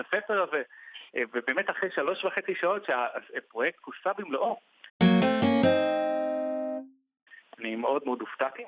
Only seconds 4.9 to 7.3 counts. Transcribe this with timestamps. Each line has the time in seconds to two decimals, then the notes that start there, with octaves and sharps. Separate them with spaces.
5.01 F#3 A#3
5.22 A3 C4
5.42 A#3 C#4
5.63 C4 D#4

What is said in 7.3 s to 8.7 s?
אני מאוד מאוד הופתעתי